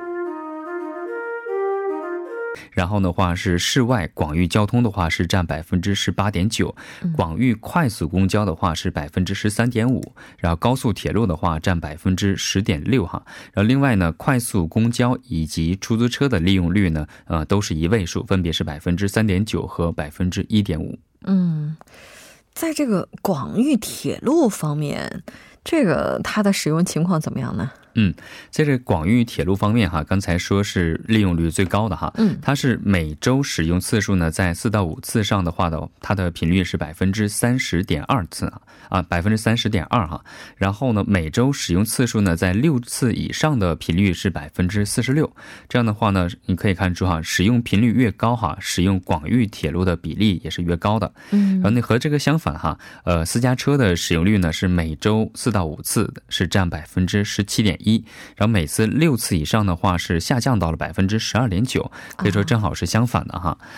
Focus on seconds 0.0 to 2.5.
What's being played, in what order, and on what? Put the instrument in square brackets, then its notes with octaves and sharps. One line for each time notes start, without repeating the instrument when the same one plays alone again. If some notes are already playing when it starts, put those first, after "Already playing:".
Already playing: [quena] F4
D#4
F4
D#4
F4
A#4
G4
D#4
F4
C5
A#4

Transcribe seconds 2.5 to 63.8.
然后的话是室外广域交通的话是占百分之十八点九，广域快速公交的话是百分之十三点五，然后高速铁路的话占百分之十点六哈，然后另外呢，快速公交以及出租车的利用率呢，呃，都是一位数，分别是百分之三点九和百分之一点五。嗯，在这个广域铁路方面，这个它的使用情况怎么样呢？嗯，在这广域铁路方面哈，刚才说是利用率最高的哈，嗯，它是每周使用次数呢在四到五次上的话的，它的频率是百分之三十点二次啊，啊百分之三十点二哈，然后呢每周使用次数呢在六次以上的频率是百分之四十六，这样的话呢你可以看出哈，使用频率越高哈，使用广域铁路的比例也是越高的，嗯，然后那和这个相反哈，呃私家车的使用率呢是每周四到五次是占百分之十七点。一，然后每次六次以上的话是下降到了百分之十二点九，可以说正好是相反的哈。